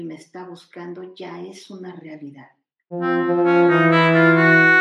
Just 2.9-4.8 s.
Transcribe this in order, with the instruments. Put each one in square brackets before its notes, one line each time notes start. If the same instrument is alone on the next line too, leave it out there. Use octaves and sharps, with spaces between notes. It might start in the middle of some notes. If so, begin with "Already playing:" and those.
Already playing: [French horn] F3
[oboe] C4
[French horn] F3
[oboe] C#4
[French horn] E3 [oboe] D#4
[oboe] E4
F4
F#4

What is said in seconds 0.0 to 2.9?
me está buscando ya es una realidad.